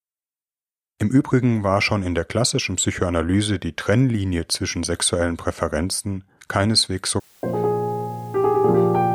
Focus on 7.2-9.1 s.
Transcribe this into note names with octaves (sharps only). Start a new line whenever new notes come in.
A#2 F3 C5
G#4
G#4
G4
G#4
G4
A#2 F3 G#4
G4
G5